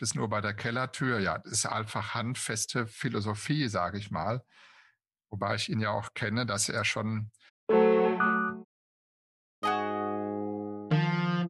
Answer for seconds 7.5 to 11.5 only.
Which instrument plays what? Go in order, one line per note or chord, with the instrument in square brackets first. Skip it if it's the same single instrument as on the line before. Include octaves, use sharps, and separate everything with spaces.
[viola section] F#3 A3 [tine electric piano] A4 C5
[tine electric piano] D6 D#6 F#6
[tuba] G#2 [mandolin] F#4 G#4 D#5
[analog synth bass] D#3 [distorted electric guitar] F3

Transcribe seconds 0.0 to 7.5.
es nur bei der Kellertür. Ja, das ist einfach handfeste Philosophie, sage ich mal. Wobei ich ihn ja auch kenne, dass er schon